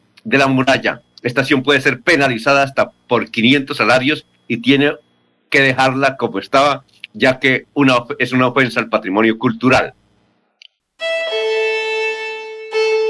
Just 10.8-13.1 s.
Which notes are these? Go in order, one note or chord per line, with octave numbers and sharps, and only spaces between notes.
E5
A4
A4